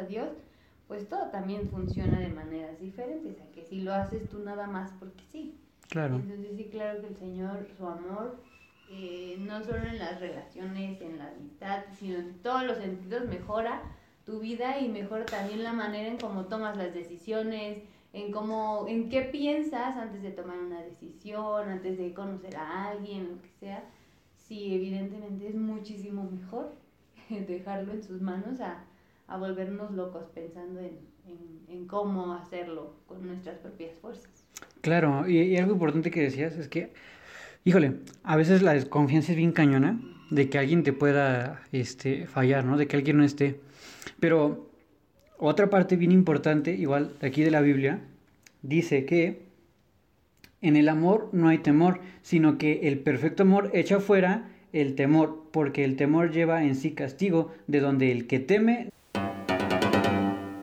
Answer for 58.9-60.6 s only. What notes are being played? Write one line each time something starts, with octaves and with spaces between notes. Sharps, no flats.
G2
F#2
G2
F#2
G2
G2
G2